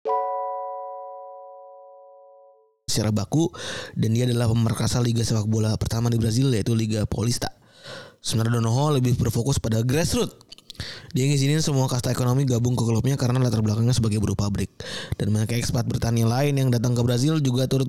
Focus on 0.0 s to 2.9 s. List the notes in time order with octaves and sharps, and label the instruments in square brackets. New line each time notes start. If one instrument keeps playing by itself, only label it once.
[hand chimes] A4 C#5 F#5 B5